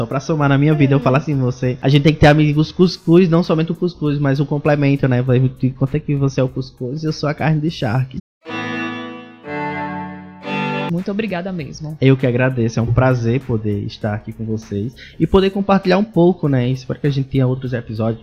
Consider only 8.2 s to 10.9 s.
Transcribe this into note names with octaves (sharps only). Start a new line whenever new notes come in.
A2 E3 B3 E4
F#2 D3 A3
D3 G3 B3 D4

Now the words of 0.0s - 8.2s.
pra somar na minha vida. Eu falo assim, você. A gente tem que ter amigos cuscuz, não somente o cuscuz, mas o complemento, né? Quanto é que você é o cuscuz e eu sou a carne de charque.